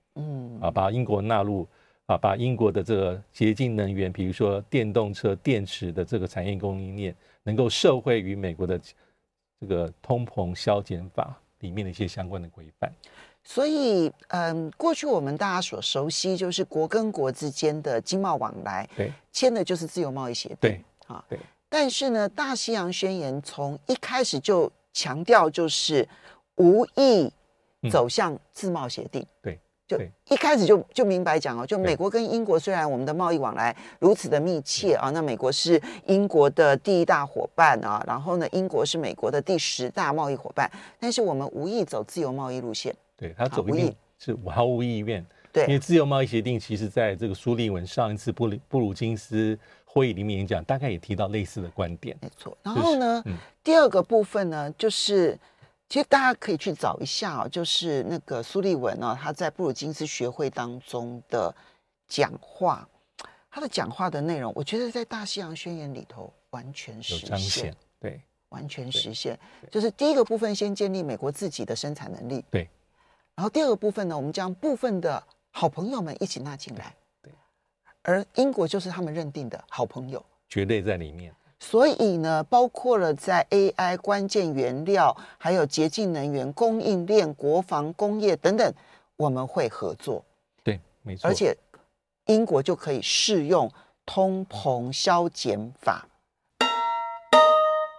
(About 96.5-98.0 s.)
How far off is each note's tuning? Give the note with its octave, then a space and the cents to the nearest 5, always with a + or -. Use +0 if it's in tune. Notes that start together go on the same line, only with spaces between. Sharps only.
E5 +40 A#5 +0
D#5 +0 A#5 -10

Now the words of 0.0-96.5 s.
嗯，啊，把英国纳入，啊，把英国的这个洁净能源，比如说电动车电池的这个产业供应链，能够受惠于美国的这个通膨消减法里面的一些相关的规范。所以，嗯，过去我们大家所熟悉就是国跟国之间的经贸往来，对，签的就是自由贸易协定，对，啊，对。但是呢，大西洋宣言从一开始就强调就是无意走向自贸协定，对，就一开始就就明白讲哦，就美国跟英国虽然我们的贸易往来如此的密切啊，那美国是英国的第一大伙伴啊，然后呢，英国是美国的第十大贸易伙伴，但是我们无意走自由贸易路线，对他走一定是毫无意愿， 对，因为自由贸易协定其实在这个苏利文上一次布布鲁金斯会议里面演讲，大概也提到类似的观点，没错。然后呢，就是嗯、第二个部分呢，就是。其实大家可以去找一下哦，就是那个苏利文哦，他在布鲁金斯学会当中的讲话，他的讲话的内容，我觉得在大西洋宣言里头完全实现，对，完全实现。就是第一个部分，先建立美国自己的生产能力，对。然后第二个部分呢，我们将部分的好朋友们一起纳进来，对。而英国就是他们认定的好朋友，绝对在里面。所以呢，包括了在 AI 关键原料、还有洁净能源供应链、国防工业等等，我们会合作。对，没错。而且英国就可以适用通膨消减法